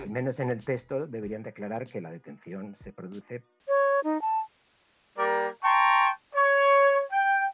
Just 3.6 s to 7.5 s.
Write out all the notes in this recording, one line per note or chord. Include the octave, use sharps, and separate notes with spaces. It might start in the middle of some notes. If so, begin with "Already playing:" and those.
C#5
D#4
A5
G3 A#3 G4 A#4 D5
G5 A5 A#5 C6 C#6
C#5
G5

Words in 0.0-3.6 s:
al menos en el texto deberían declarar que la detención se produce